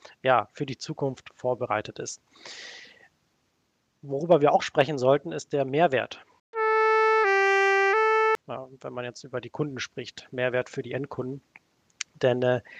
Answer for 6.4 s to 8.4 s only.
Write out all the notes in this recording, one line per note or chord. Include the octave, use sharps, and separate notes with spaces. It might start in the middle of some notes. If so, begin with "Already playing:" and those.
A4
G4
A4